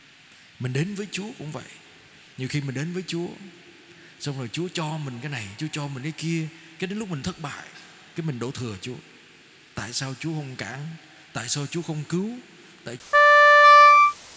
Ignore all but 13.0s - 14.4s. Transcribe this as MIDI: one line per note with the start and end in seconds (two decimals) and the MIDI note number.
13.14 13.90 74
13.64 14.08 86